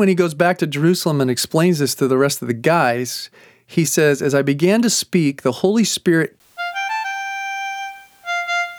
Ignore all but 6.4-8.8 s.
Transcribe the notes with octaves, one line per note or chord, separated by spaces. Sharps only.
F5
G5
A5
G5
F5
F5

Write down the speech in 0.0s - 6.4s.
when he goes back to Jerusalem and explains this to the rest of the guys, he says, As I began to speak, the Holy Spirit